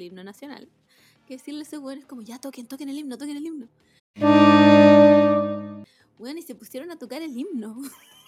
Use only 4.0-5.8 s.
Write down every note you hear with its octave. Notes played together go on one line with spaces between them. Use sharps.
G#2 D4 D#4 D5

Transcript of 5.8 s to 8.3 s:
Bueno, y se pusieron a tocar el himno.